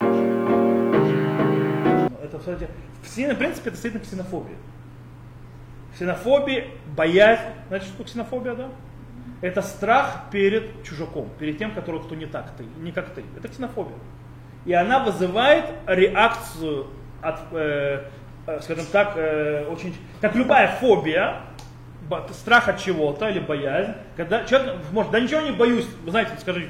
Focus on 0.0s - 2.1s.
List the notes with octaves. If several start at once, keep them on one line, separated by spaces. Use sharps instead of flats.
A#2 G3 A#3 C#4
A#2 G3 A#3 C#4
C#2 C3 D#3
C#2 C3 D#3
D#3 F#3 B3 E4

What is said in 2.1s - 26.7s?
Это, кстати, в принципе, это стоит на ксенофобии. Ксенофобия, боязнь, значит, что ксенофобия, да? Это страх перед чужаком, перед тем, который кто не так ты, не как ты. Это ксенофобия. И она вызывает реакцию от, э, э скажем так, э, очень, как любая фобия, страх от чего-то или боязнь, когда человек может, да ничего не боюсь, вы знаете, скажите,